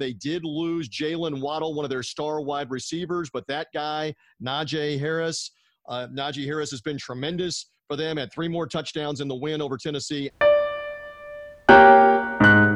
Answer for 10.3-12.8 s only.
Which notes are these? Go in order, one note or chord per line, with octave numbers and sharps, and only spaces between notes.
D5
A#3 G4 C#5 G5 F#6
G#2 F#6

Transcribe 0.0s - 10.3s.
They did lose Jaylen Waddle, one of their star wide receivers, but that guy, Najee Harris, uh, Najee Harris has been tremendous for them. Had three more touchdowns in the win over Tennessee.